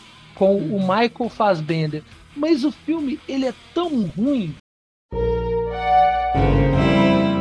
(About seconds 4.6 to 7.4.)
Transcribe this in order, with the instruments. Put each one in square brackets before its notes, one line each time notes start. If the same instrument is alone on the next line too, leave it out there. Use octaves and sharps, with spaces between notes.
[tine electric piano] A#1 [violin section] A#4
[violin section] D5 F#5
[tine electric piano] G#1 G2 [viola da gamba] C#3 [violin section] A#3 C5
[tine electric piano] F2 [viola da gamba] G3 E4